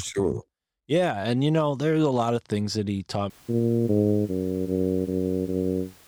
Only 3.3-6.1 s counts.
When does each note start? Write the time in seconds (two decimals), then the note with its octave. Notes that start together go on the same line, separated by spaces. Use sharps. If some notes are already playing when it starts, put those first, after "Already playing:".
3.49 A#2
3.89 G#2
4.29 F#2
4.67 F#2
5.07 F#2
5.48 F#2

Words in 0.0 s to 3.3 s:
sure. Yeah, and you know, there's a lot of things that he taught